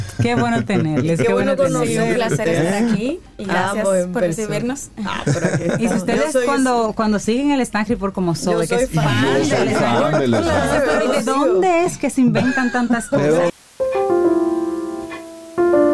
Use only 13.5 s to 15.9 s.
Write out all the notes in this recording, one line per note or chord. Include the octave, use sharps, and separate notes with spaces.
C5
G4
F4
E4
F4
D4